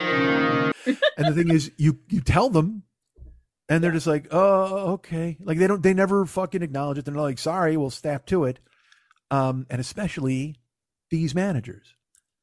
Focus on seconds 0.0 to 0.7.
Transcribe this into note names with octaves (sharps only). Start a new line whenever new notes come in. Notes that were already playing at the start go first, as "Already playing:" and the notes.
Already playing: D#3 F3
C#3
A#3
C#3